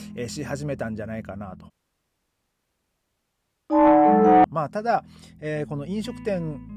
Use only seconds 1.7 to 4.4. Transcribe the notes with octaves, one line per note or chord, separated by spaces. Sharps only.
D#4 D5 G#5 A5 B5 C6
F#5 C#6 E6
F#3 G#3 A4
D#4 C5 F#5 A#5 D#6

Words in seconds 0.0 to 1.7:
えー、し始めたんじゃないかなと。